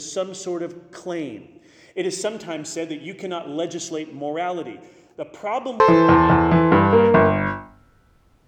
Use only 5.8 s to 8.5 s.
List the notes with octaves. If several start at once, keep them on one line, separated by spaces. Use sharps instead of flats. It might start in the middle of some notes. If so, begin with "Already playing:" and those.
Already playing: A4 C5
E3
E2
E2
E3
G2
A#3
G1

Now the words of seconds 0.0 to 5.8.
some sort of claim. It is sometimes said that you cannot legislate morality. The problem